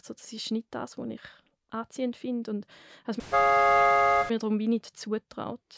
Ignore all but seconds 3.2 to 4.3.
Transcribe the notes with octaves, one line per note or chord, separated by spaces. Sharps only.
G#4 C#5 F5